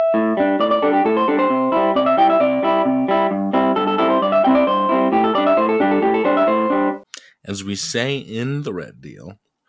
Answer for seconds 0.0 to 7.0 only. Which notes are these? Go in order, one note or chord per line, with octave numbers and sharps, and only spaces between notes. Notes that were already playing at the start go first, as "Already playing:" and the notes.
Already playing: E5
A2
G3 D4
A2 D5
D5
G3 D4 A4
G4
A2 A4
C5
G3 D4 A4
C5
C3
G3 E4
C3 D5
E5
G3 E4 G5
E5
C3 D5
G3 E4
C3
G3 E4
G2
G3 C4 E4
G2 A4
A4
G3 C4 E4 A4
C5
G2 D5
E5
G3 C4 E4 G5
D5
G2 C5
G3 C4 E4
A2 G4
A4
G3 D4 D5
E5
A2 C5
A4
G3 D4 G4
A4
A2 G4
A4
G3 D4 C5
E5
A2 C5
G3 D4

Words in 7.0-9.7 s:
As we say in the Red Deal,